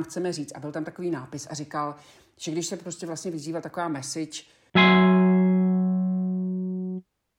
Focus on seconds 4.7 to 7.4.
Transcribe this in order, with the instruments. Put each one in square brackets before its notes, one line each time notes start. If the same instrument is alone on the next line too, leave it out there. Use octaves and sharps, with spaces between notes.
[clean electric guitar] F#3 E5 G#5 C6